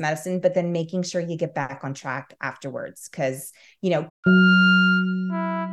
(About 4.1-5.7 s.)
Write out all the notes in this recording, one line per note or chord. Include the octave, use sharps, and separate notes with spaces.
F#3 F6
E4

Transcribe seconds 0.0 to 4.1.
medicine, but then making sure you get back on track afterwards. Cause, you know,